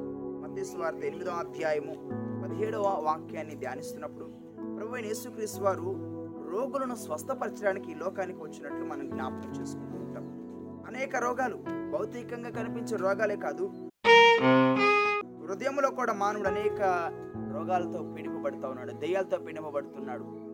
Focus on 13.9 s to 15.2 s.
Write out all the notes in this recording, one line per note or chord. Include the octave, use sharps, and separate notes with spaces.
A#4
C3
G#4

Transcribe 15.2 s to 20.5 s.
హృదయంలో కూడా మానవుడు అనేక రోగాలతో పీడిపబడుతూ ఉన్నాడు దెయ్యాలతో పీడిపబడుతున్నాడు.